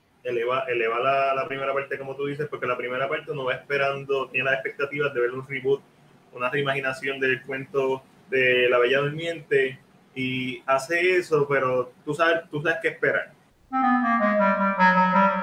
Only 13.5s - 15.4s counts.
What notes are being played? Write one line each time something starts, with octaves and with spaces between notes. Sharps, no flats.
C4
B3
A#3
G#3
G3
G3
F#3
F#3
G3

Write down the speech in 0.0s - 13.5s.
eleva, eleva la, la, primera parte, como tú dices, porque la primera parte uno va esperando, tiene las expectativas de ver un reboot, una reimaginación del cuento de La Bella Durmiente, y hace eso, pero tú sabes, tú sabes qué esperar.